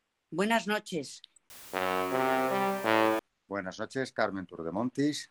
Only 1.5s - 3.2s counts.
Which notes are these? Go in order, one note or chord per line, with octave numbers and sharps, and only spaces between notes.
F#2
C3
G3
A2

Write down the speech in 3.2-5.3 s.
Buenas noches, Carmen Turdemontis.